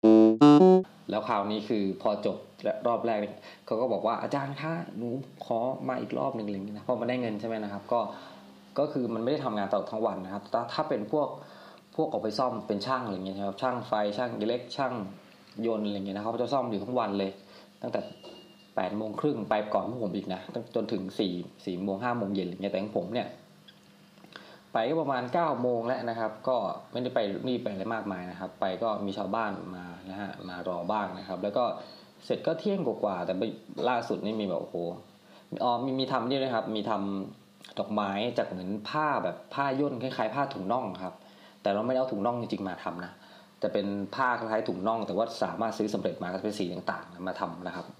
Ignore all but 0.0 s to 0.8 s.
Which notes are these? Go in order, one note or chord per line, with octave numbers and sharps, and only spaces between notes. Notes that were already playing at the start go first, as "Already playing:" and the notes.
A2
D3
F#3